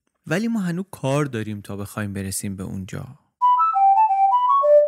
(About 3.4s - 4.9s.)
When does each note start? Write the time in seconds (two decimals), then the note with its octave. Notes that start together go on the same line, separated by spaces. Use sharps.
3.42 B5
3.59 E6
3.75 G5
3.96 A5
4.09 G5
4.31 B5
4.49 C#6
4.63 D5